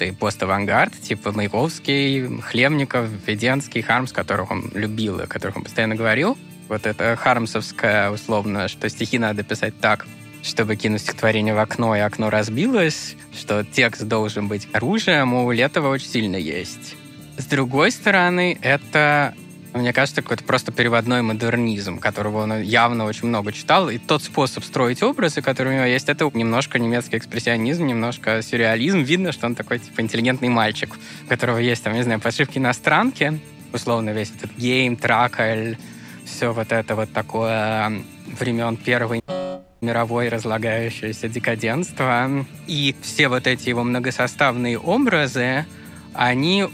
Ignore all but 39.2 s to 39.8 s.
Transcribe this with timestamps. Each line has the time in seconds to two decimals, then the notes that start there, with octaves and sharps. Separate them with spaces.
39.28 C#3 F#3 C#4 F#4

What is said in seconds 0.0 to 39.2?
и поставангард, типа Маяковский, Хлебников, Веденский, Хармс, которых он любил и о которых он постоянно говорил. Вот это хармсовское, условно, что стихи надо писать так, чтобы кинуть стихотворение в окно, и окно разбилось, что текст должен быть оружием, у Летова очень сильно есть. С другой стороны, это мне кажется, какой-то просто переводной модернизм, которого он явно очень много читал. И тот способ строить образы, который у него есть, это немножко немецкий экспрессионизм, немножко сюрреализм. Видно, что он такой, типа, интеллигентный мальчик, у которого есть, там, не знаю, подшивки иностранки, условно весь этот гейм, тракаль, все вот это вот такое времен Первой